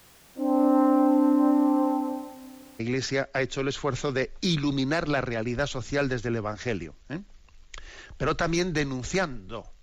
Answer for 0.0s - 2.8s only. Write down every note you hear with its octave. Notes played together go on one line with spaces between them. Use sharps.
C4 D4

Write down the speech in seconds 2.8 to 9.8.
Iglesia ha hecho el esfuerzo de iluminar la realidad social desde el Evangelio, ¿eh? Pero también denunciando,